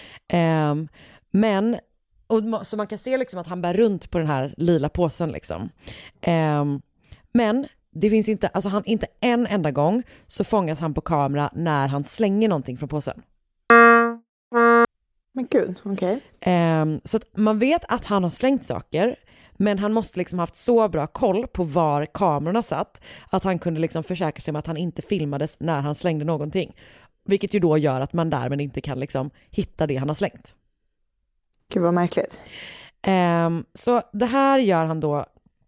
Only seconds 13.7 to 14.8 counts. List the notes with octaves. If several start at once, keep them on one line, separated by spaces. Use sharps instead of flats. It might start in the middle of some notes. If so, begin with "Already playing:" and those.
Already playing: A#3
A#3